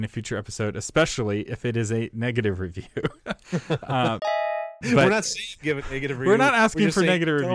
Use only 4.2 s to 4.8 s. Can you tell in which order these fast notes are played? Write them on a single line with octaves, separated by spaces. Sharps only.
D#5 G#5 E5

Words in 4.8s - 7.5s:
we're not saying give a negative review. We're not asking we're for negative don't.